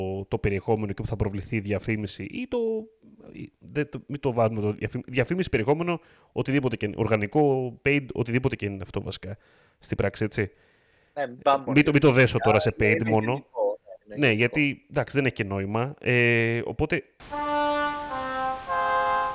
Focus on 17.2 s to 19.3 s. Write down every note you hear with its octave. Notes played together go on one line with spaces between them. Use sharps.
D4
C4
C4 G#4 C5 F5